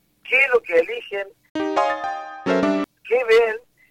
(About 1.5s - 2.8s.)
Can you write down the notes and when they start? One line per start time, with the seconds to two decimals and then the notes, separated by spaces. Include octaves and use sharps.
1.55 D#4 G4
1.76 C#5 D#5 F5 G#5 C6 D#6
1.90 A6
2.04 G5
2.46 F#3 C#4 A4 A#4 C5 E5
2.63 G3 D4 E5 D6